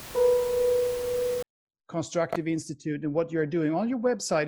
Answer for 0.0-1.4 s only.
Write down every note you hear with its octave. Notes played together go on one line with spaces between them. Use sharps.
A#4 B4